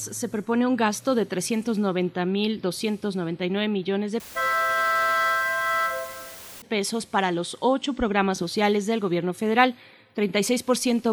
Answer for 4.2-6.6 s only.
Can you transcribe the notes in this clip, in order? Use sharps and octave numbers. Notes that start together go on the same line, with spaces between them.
C5 E5